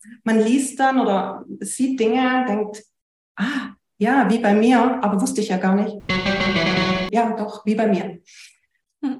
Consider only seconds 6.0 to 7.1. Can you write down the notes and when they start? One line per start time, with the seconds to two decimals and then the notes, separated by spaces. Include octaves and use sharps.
6.10 F#3
6.26 G3
6.41 F#3
6.56 E3
6.66 F#3
6.77 F#3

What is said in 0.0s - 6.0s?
Man liest dann oder sieht Dinge, denkt, ah, ja, wie bei mir, aber wusste ich ja gar nicht.